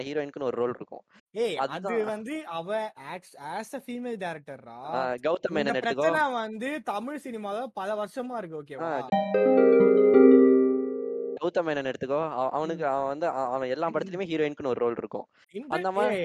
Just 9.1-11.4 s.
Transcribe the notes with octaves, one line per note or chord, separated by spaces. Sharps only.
G3 D#5 G5
G#4 C5
C4
G4 A#4
A#4
G3 G#4
G#4
C4 G4 A#4
G4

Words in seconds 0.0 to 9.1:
ஹீரோயினுக்குன்னு ஒரு ரோல் இருக்கும். ஏய் அது. வந்து அவ ஆஸ் அ ஃபீமேல் டைரக்டர்ரா கௌதம் மேனன் எடுத்துக்கோ. வந்து தமிழ் சினிமால பல வருஷமா இருக்கு ஓகேவா